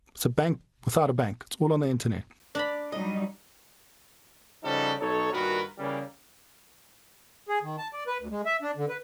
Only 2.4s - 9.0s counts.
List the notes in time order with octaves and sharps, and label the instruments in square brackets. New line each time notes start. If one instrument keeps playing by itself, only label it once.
[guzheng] D4 A#5 B5 [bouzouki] D5
[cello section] F#3 G3 D#4 [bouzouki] D#5
[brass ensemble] C#3 F3 G3 D#4 F#4 A4
B1 D#4 A4 C#5
G2 A#2 D#3 F#4 A#4 B4
C#3 E3 G3 A#3
[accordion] G#4
D#3
A5
D5
B4
D2
G#3
E5
D4
D3
B4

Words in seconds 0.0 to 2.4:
It's a bank without a bank, it's all on the internet.